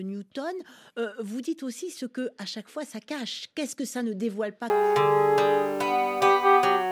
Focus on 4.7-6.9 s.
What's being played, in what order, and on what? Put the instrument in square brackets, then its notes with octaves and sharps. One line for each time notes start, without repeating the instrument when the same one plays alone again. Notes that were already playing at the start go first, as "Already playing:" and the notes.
Already playing: [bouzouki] A2 G3 [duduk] G#4
[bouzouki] D3
G3
B3
[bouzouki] B3 [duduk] G4
[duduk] G4
[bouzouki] F#3 [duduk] G4